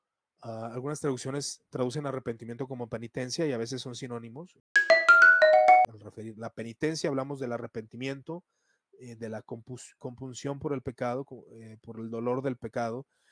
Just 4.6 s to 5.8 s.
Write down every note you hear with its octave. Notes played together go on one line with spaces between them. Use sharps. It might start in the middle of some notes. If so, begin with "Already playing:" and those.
G#6
E5
F6
F#6
D#5
F#5
F#5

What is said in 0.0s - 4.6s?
algunas traducciones traducen arrepentimiento como penitencia y a veces son sinónimos.